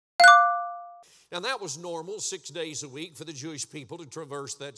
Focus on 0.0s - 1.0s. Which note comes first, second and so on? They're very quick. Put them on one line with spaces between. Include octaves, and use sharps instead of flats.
F5 F#6 D6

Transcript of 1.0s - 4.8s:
Now, that was normal six days a week for the Jewish people to traverse that